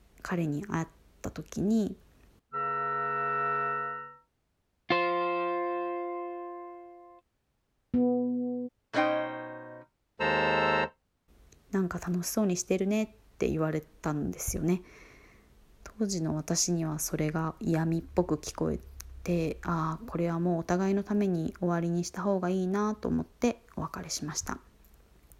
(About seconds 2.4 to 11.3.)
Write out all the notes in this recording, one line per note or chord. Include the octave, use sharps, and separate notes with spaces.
C#3 A#3 B4 A#5 E6
F4 C5
B3
B2 A3 C#4 D#4 C5 G5
D#2 G#3 A4 C5 A#5 E6